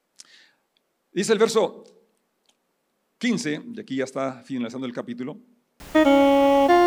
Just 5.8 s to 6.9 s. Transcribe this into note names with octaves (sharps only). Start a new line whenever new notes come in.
D#4
C#4
F4